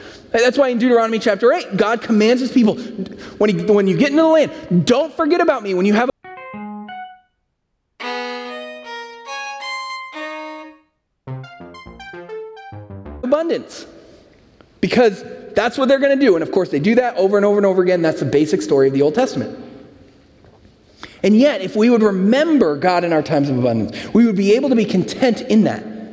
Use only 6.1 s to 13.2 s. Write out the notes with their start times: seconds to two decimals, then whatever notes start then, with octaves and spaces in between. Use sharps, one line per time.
6.24 F#4
6.37 C5
6.54 G#3
6.89 F#5
8.00 B3 G#4
8.49 D#5
8.85 A#4
9.25 C#5 G#5
9.60 C6
10.12 D#4 C#5
11.27 C3
11.43 F5
11.60 F2
11.74 C6
11.86 A#1
12.00 G5
12.13 F3
12.29 A4
12.56 G5
12.72 G#2
12.90 G2
13.05 D2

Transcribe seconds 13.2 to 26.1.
abundance. Because that's what they're going to do. And of course, they do that over and over and over again. That's the basic story of the Old Testament. And yet, if we would remember God in our times of abundance, we would be able to be content in that,